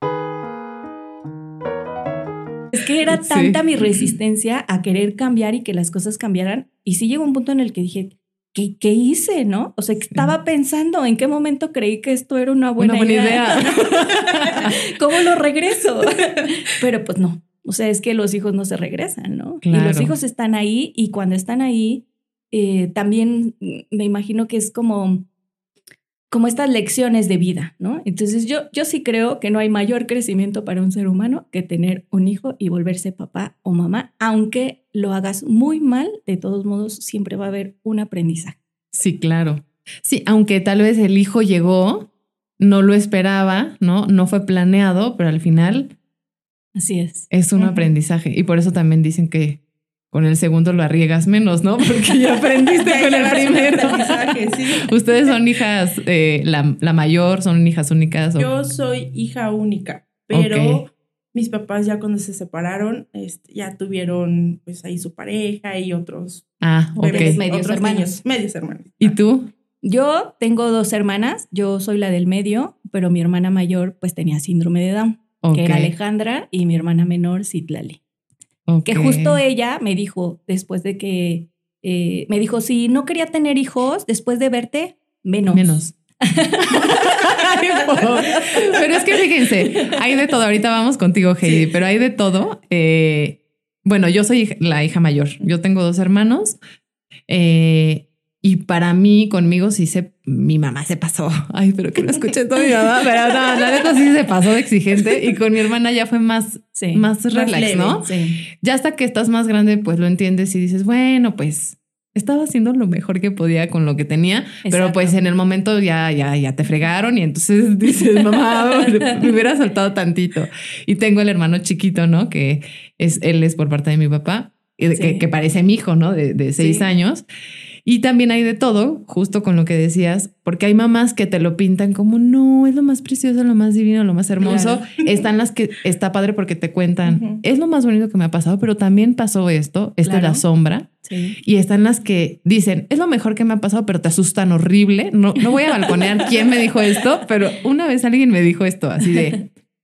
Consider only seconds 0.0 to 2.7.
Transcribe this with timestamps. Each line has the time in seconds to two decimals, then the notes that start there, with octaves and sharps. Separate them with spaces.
0.02 D#3 G#4 B4
0.43 A#3
0.83 D#4
1.24 D#3
1.61 B4
1.65 E2 A#4 C#5
1.86 B4 D#5
1.96 F#5
2.06 D#3 C#5 E5
2.26 G#4
2.46 A#3 A#4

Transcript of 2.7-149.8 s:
es que era Sí. tanta mi resistencia a querer cambiar y que las cosas cambiaran. Y sí llegó un punto en el que dije, ¿qué, qué hice, no? O sea, que estaba pensando, ¿en qué momento creí que esto era una buena, una buena idea. ¿Cómo lo regreso? Pero pues no. O sea, es que los hijos no se regresan, ¿no? Y los hijos están ahí y cuando están ahí, eh, también me imagino que es como, como estas lecciones de vida, ¿no? Entonces yo, yo sí creo que no hay mayor crecimiento para un ser humano que tener un hijo y volverse papá o mamá, aunque lo hagas muy mal, de todos modos siempre va a haber un aprendizaje. Sí, claro. Sí, aunque tal vez el hijo llegó, no lo esperaba, ¿no? No fue planeado, pero al final Así es. es un aprendizaje. Y por eso también dicen que con el segundo lo arriesgas menos, ¿no? Porque ya aprendiste Ya con el primero. sí. Ustedes son hijas, eh, la, la mayor, son hijas únicas. o- Yo soy hija única, pero mis papás ya cuando se separaron, este, ya tuvieron pues ahí su pareja y otros Ah, ok. bebés, medios otros hermanos. niños, medios hermanos. ¿Y tú? Yo tengo dos hermanas, yo soy la del medio, pero mi hermana mayor pues tenía síndrome de Down, Que era Alejandra, y mi hermana menor, Citlali. Que justo ella me dijo, después de que, eh, me dijo, si no quería tener hijos, después de verte, menos. Menos. Pero es que fíjense, hay de todo. Ahorita vamos contigo, Heidi, pero hay de todo. Eh, bueno, yo soy la hija mayor. Yo tengo dos hermanos. eh, y para mí, conmigo, sí se, mi mamá se pasó. Ay, pero que no escuché todo mi mamá. Pero no, la neta sí se pasó de exigente. Y con mi hermana ya fue más, Sí. más relax, leve. ¿no? Sí. Ya hasta que estás más grande, pues lo entiendes y dices, bueno, pues estaba haciendo lo mejor que podía con lo que tenía, pero Exacto. pues en el momento ya, ya, ya te fregaron y entonces dices, mamá, me hubiera soltado tantito. Y tengo el hermano chiquito, ¿no? Que es, él es por parte de mi papá, Sí. que, que parece mi hijo, ¿no? De, de seis años. Y también hay de todo, justo con lo que decías, porque hay mamás que te lo pintan como no, es lo más precioso, lo más divino, lo más hermoso. Están las que está padre porque te cuentan, es lo más bonito que me ha pasado, pero también pasó esto, esta es la sombra. Sí. Y están las que dicen, es lo mejor que me ha pasado, pero te asustan horrible. No, no voy a balconear quién me dijo esto, pero una vez alguien me dijo esto así de